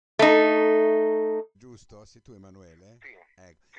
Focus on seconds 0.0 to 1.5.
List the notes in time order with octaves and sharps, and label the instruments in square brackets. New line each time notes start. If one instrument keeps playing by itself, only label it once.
[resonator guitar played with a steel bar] A3 D#4